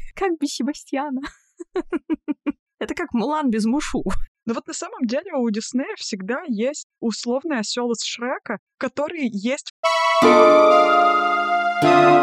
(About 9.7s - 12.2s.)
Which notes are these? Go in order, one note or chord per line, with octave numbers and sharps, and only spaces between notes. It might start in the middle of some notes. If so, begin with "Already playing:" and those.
E5 B5 C#6
G#3 D4 F4 A4 D6 D#6
F5
D3 C4 F4 E5 D#6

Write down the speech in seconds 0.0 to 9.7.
Как без Себастьяна? Это как Мулан без Мушу. Но вот на самом деле у Диснея всегда есть условный осел из Шрека, который есть